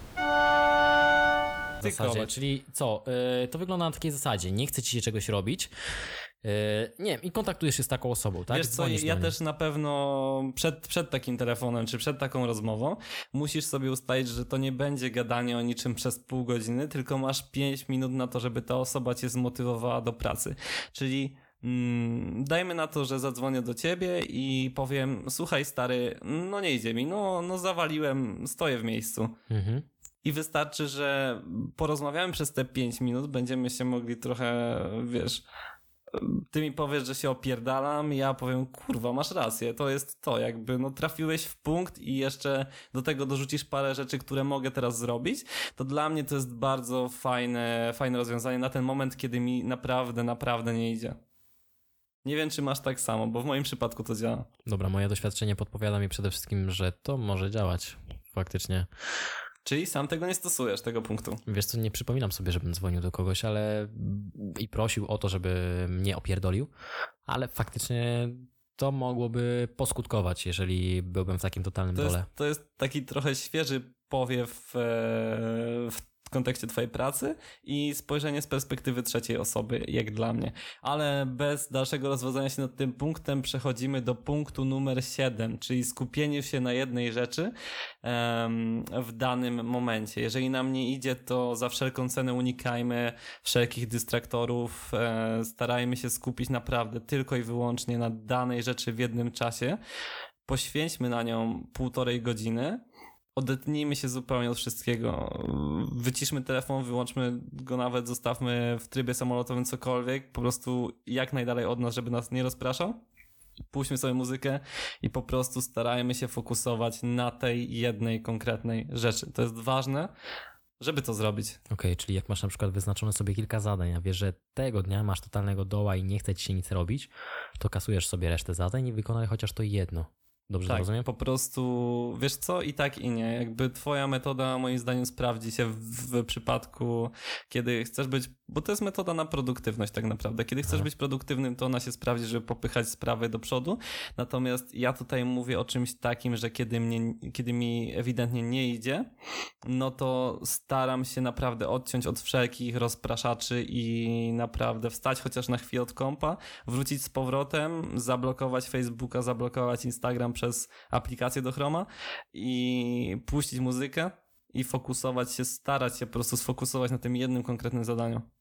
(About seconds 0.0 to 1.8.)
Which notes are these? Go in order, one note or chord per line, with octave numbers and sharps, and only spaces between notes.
D4 F#5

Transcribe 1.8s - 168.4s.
zasadzie? Czyli co, e, to wygląda na takiej zasadzie, nie chce ci się czegoś robić, nie wiem, i kontaktujesz się z taką osobą, tak? Wiesz co, ja też na pewno przed, przed takim telefonem, czy przed taką rozmową musisz sobie ustalić, że to nie będzie gadanie o niczym przez pół godziny, tylko masz pięć minut na to, żeby ta osoba cię zmotywowała do pracy. Czyli mm, dajmy na to, że zadzwonię do ciebie i powiem, słuchaj stary, no nie idzie mi, no, no zawaliłem, stoję w miejscu. Mhm. I wystarczy, że porozmawiamy przez te pięć minut, będziemy się mogli trochę, wiesz, ty mi powiesz, że się opierdalam, ja powiem, kurwa, masz rację, to jest to, jakby, no trafiłeś w punkt i jeszcze do tego dorzucisz parę rzeczy, które mogę teraz zrobić, to dla mnie to jest bardzo fajne, fajne rozwiązanie na ten moment, kiedy mi naprawdę, naprawdę nie idzie. Nie wiem, czy masz tak samo, bo w moim przypadku to działa. Dobra, moje doświadczenie podpowiada mi przede wszystkim, że to może działać faktycznie. Czyli sam tego nie stosujesz, tego punktu. Wiesz co, nie przypominam sobie, żebym dzwonił do kogoś, ale i prosił o to, żeby mnie opierdolił, ale faktycznie to mogłoby poskutkować, jeżeli byłbym w takim totalnym to dole. Jest, to jest taki trochę świeży powiew e, w kontekście twojej pracy i spojrzenie z perspektywy trzeciej osoby, jak dla mnie. Ale bez dalszego rozwodzenia się nad tym punktem przechodzimy do punktu numer 7, czyli skupienie się na jednej rzeczy um, w danym momencie. Jeżeli nam nie idzie, to za wszelką cenę unikajmy wszelkich dystraktorów, e, starajmy się skupić naprawdę tylko i wyłącznie na danej rzeczy w jednym czasie. Poświęćmy na nią półtorej godziny odetnijmy się zupełnie od wszystkiego. Wyciszmy telefon, wyłączmy go nawet, zostawmy w trybie samolotowym cokolwiek, po prostu jak najdalej od nas, żeby nas nie rozpraszał. Puśćmy sobie muzykę i po prostu starajmy się fokusować na tej jednej konkretnej rzeczy. To jest ważne, żeby to zrobić. Okej, okay, czyli jak masz na przykład wyznaczone sobie kilka zadań, a wiesz, że tego dnia masz totalnego doła i nie chce ci się nic robić, to kasujesz sobie resztę zadań i wykonaj chociaż to jedno. Dobrze tak, rozumiem? po prostu, wiesz co, i tak i nie. Jakby twoja metoda moim zdaniem sprawdzi się w, w przypadku, kiedy chcesz być, bo to jest metoda na produktywność tak naprawdę. Kiedy chcesz być produktywnym, to ona się sprawdzi, żeby popychać sprawy do przodu. Natomiast ja tutaj mówię o czymś takim, że kiedy, mnie, kiedy mi ewidentnie nie idzie, no to staram się naprawdę odciąć od wszelkich rozpraszaczy i naprawdę wstać chociaż na chwilę od kompa, wrócić z powrotem, zablokować Facebooka, zablokować Instagram przez aplikację do Chroma i puścić muzykę i fokusować się, starać się po prostu sfokusować na tym jednym konkretnym zadaniu.